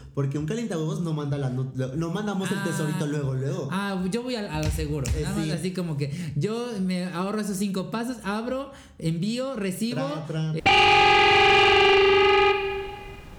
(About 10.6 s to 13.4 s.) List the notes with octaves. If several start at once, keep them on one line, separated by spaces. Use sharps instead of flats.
G4 G#4